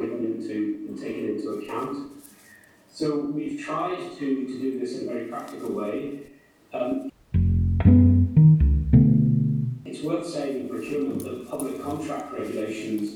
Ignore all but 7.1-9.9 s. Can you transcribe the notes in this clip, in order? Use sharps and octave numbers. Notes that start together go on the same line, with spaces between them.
F1
F#2 G#3 A3 B3
D#3
C#2
B2 D3 A3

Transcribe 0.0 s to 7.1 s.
written into and taken into account. So we've tried to, to do this in a very practical way. Um,